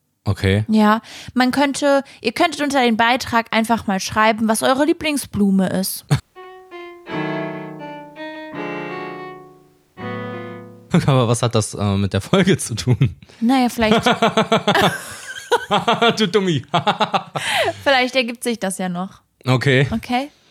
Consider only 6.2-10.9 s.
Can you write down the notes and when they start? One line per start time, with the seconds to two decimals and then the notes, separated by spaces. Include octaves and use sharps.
6.36 F#4
6.71 F4
7.07 D#3 F#3 A3 E4
7.80 D4
8.17 D#4
8.53 D3 F3 G#3
8.89 F#4
9.97 A2 F#3 B3 F#4
10.33 F4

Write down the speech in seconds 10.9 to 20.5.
Aber was hat das äh, mit der Folge zu tun? Naja, vielleicht, du Dummi. vielleicht ergibt sich das ja noch. Okay. Okay?